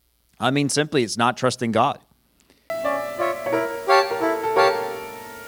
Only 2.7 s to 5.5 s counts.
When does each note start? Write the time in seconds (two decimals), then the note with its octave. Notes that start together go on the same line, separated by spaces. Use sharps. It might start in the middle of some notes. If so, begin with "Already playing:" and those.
Already playing: E5
2.83 C#4 D5
3.19 F4 C#5 D5 E5
3.46 C#5
3.52 E4 A#4
3.88 G4 C#5 F5 A5
4.11 A#4
4.21 E4 A4
4.43 A4
4.56 G4 A#4 C#5 F5 A5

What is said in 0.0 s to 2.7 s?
I mean, simply, it's not trusting God.